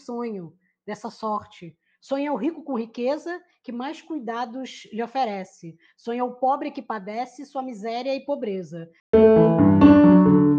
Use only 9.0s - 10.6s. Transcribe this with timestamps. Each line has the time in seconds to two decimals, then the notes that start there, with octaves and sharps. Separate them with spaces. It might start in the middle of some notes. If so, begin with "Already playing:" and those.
9.13 A3
9.36 E3
9.58 G2
9.81 D4
10.04 F#3
10.26 D3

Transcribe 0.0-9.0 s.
sonho, dessa sorte. Sonha o rico com riqueza, que mais cuidados lhe oferece. Sonha o pobre que padece sua miséria e pobreza.